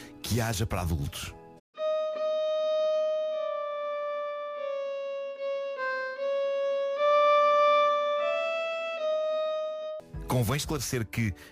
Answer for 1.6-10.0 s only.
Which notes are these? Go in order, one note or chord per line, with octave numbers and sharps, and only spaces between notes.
D#5
D#5
D5
C#5
C#5
C5
C#5
D5
E5
D#5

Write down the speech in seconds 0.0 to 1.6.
que haja para adultos.